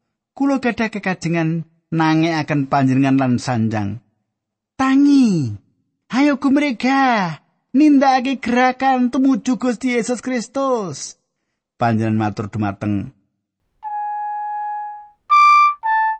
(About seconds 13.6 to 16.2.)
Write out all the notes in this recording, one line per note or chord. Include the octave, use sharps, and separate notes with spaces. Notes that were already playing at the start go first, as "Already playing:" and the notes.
G#5
D6
A5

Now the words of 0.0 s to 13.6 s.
Kula gadah kekajengan nangekaken panjenengan lan sanjang. Tangi Hayo gumrega nindakake gerakan tumuju Gusti Yesus Kristus. Panjenengan matur dumateng